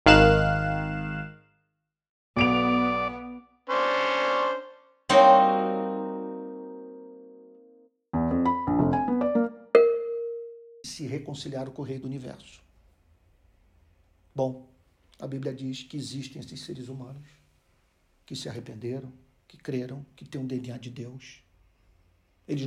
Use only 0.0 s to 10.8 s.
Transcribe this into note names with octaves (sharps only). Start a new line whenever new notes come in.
G#1 D#3 F5 F#6 E7
B1 B3 D5 D7 F7
C#4 D4 C5
G3 A#3 C4 D#4 F#4 C#5
E2
F2
B5
A#1
F1
G#5
B3
D5
A#3
A#4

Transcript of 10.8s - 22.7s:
se reconciliaram com o Rei do Universo. Bom, a Bíblia diz que existem esses seres humanos que se arrependeram, que creram, que têm um DNA de Deus. Eles